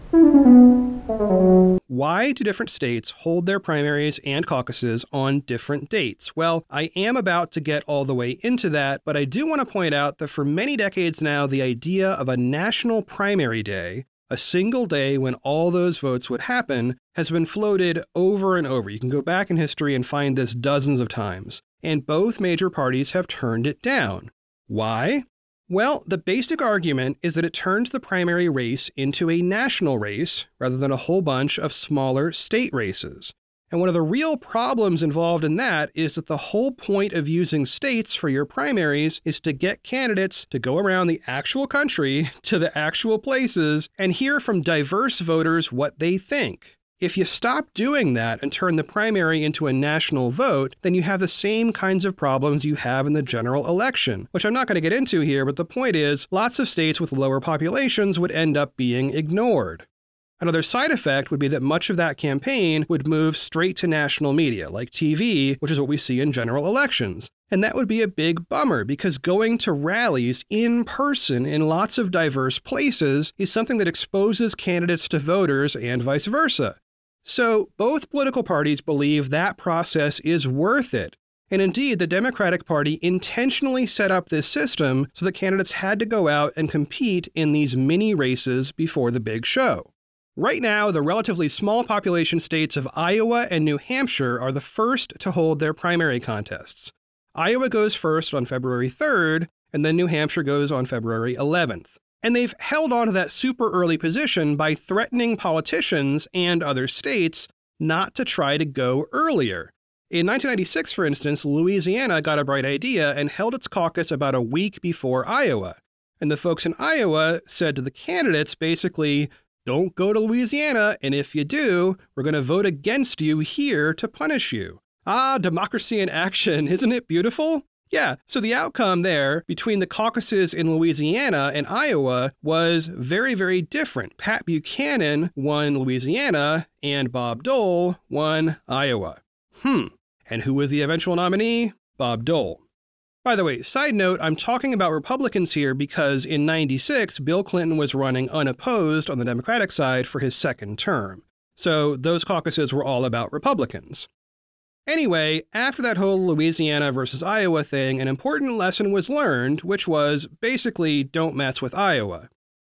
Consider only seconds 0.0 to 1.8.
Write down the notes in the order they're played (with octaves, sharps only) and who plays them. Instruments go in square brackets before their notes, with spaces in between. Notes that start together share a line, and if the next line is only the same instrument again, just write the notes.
[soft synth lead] E4
D4
C#4
B3
A3
G#3
F#3
F#3